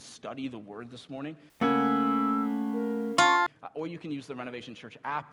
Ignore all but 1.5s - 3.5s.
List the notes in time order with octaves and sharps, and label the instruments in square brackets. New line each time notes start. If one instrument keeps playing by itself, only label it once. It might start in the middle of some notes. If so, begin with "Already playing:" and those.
[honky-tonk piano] C#3 A#3 [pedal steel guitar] A3 F#5 G#5 [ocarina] E6
[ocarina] A#4
[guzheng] F4 [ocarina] A5 [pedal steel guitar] C#6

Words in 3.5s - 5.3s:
Uh, or you can use the Renovation Church app.